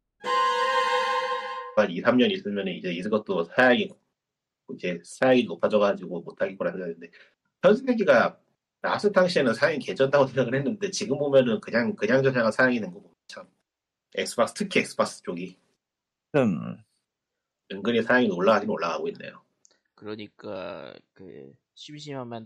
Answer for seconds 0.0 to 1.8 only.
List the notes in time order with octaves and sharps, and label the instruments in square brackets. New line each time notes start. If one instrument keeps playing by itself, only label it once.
[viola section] B4 C5 G#5 A#5 C6